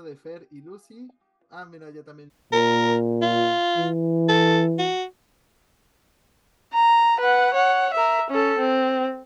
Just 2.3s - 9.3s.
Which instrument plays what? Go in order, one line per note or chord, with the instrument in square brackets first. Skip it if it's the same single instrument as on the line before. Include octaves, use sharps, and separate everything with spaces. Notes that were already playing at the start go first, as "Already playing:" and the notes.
[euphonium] A#2 [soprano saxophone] A#4
[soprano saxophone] F4
[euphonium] E3
[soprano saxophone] A4
F#4
[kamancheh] A#5
B4 F#5
C#5 F#5
A#4 E5
C#4 A4
C4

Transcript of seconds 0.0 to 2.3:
de Fer y Lucy. Ah, mira, ya también